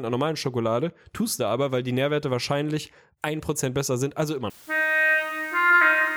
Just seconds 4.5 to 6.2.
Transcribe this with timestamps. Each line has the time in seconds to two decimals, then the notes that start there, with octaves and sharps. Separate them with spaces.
4.69 D#4
5.53 F4
5.71 F4
5.82 D#4